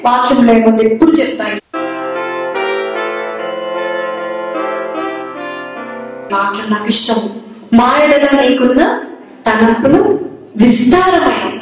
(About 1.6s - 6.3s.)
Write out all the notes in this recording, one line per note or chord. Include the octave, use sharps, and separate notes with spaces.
C3 F3 E4 G4
F4 A4
A2 E3 G4 A#4
F4 A4
A2 F3
F4 A4
A2 F3
E4 G4
C3 F3 E4 G4
D4 F4
C3 E3 A#3 D4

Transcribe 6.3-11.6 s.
వాక్యం నాకు ఇష్టం. మా ఎడల నీకున్న తలంపులు విస్తారమైన